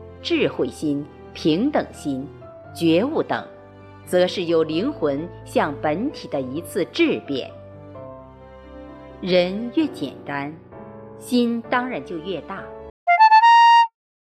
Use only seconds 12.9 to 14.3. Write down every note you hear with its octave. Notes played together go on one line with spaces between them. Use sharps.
F5
A5
A5
A#5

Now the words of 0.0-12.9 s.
智慧心、平等心、觉悟等，则是由灵魂向本体的一次质变。人越简单，心当然就越大，